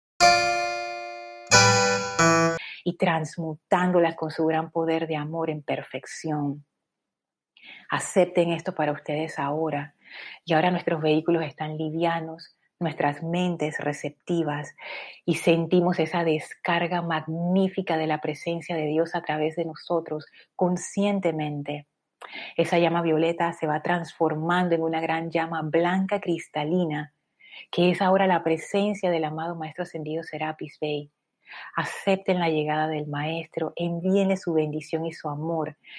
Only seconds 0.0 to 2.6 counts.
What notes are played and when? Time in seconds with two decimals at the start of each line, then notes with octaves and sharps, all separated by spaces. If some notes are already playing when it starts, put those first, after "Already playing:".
0.21 F4 D5
1.52 G3 B4 D5 G#5
2.19 E3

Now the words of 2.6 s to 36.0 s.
y transmutándolas con su gran poder de amor en perfección. Acepten esto para ustedes ahora. Y ahora nuestros vehículos están livianos, nuestras mentes receptivas y sentimos esa descarga magnífica de la presencia de Dios a través de nosotros conscientemente. Esa llama violeta se va transformando en una gran llama blanca cristalina, que es ahora la presencia del amado Maestro Ascendido Serapis Bey. Acepten la llegada del Maestro, envíenle su bendición y su amor.